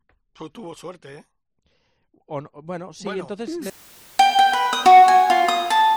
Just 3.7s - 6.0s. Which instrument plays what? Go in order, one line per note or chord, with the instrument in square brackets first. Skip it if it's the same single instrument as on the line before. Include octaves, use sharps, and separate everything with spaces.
[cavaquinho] G5
G5
B4
D#6
F#4
G#5
F4
D#6
A5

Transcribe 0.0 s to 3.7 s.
Pues tuvo suerte, ¿eh? Bueno, sí, entonces.